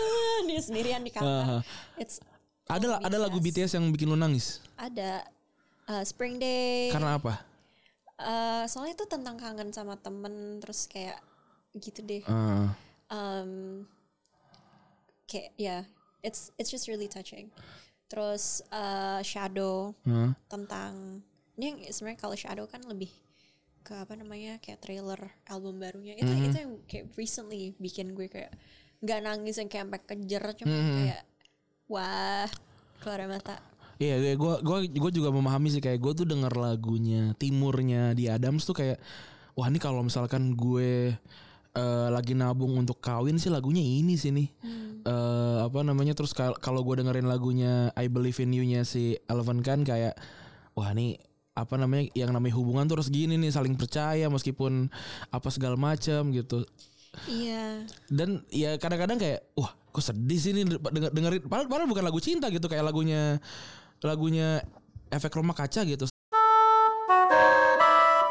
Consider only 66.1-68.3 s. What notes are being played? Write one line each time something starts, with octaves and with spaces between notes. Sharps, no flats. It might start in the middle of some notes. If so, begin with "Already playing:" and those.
A4
F#4
D#4 C5 C#5
D5 E5 B5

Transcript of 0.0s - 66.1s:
dia sendirian di kamar. It's ada lah ada lagu BTS yang bikin lu nangis ada uh, Spring Day. karena apa Uh, soalnya itu tentang kangen sama temen terus kayak gitu deh. Eh, um, kayak ya it's it's just really touching terus uh, shadow Huh? tentang ini yang sebenarnya kalau shadow kan lebih ke apa namanya kayak trailer album barunya. Itu itu yang kayak recently bikin gue kayak nggak nangis yang kayak sampai kejer cuma kayak wah keluar mata. Iya, gue gua gua gua juga memahami sih kayak gue tuh denger lagunya Timurnya di Adams tuh kayak wah ini kalau misalkan gue eh, lagi nabung untuk kawin sih lagunya ini sih nih. Eh, apa namanya terus kal- kalau gue dengerin lagunya I Believe in You-nya si Elvan kan kayak wah ini apa namanya yang namanya hubungan tuh harus gini nih saling percaya meskipun apa segala macam gitu. iya. Dan ya kadang-kadang kayak wah kok sedih sih nih denger, dengerin. Padahal, padahal bukan lagu cinta gitu kayak lagunya lagunya efek rumah kaca gitu.